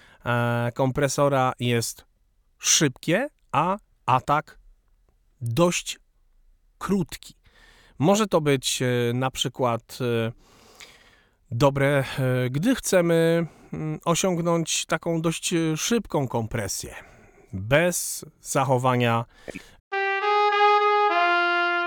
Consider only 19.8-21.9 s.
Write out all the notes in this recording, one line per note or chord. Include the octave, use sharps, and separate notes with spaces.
G4
G#4
G#4
G#4
F4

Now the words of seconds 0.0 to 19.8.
e, kompresora jest szybkie, a atak dość krótki. Może to być e, na przykład e, dobre, gdy chcemy mm, osiągnąć taką dość szybką kompresję, bez zachowania